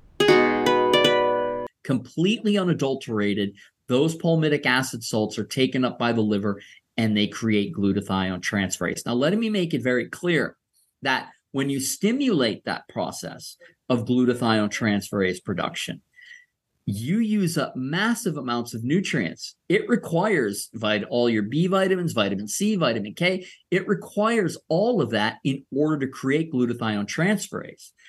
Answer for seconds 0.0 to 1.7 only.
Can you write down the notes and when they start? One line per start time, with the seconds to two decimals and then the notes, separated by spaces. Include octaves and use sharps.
0.20 G#4
0.28 B2 G#3 D#4 F#4
0.66 B4
0.93 D5
1.04 B4